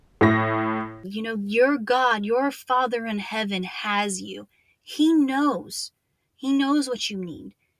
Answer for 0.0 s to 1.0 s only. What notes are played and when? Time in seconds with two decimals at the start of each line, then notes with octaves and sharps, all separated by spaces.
0.21 A2 E4 C#6 A#6